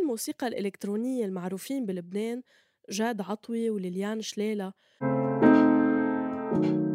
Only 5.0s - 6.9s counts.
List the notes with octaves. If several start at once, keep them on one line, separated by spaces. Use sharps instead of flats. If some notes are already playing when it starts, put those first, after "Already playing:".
Already playing: C#3 A3 C4 C5
A3 C4 D#4 A4
D#3 F#3 A3